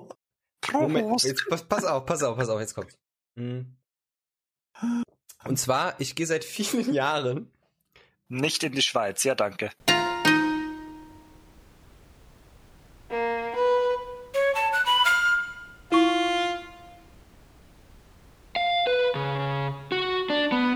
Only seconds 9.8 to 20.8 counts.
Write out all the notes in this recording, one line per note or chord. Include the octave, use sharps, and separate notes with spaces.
F4 A#5
D#4 D#5
A#3
B4
C#5
A5
F#6
B5
F6
E4 F4 C#6
F5
B4
C#3
F#4
D4
B3